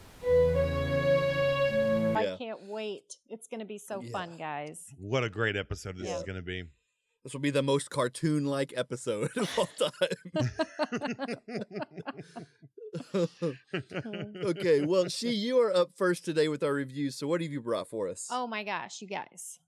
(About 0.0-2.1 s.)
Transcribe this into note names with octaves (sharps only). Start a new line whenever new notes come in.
E2 C#3 E3 B4
C#5
A2 E3 A3